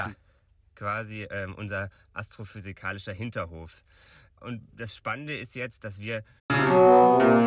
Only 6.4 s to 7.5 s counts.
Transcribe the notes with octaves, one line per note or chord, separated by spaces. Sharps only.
C#3
C3
B2 F#3
B3
C3
A#2 A#3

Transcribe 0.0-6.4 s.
Ja, quasi ähm, unser astrophysikalischer Hinterhof. Und das Spannende ist jetzt, dass wir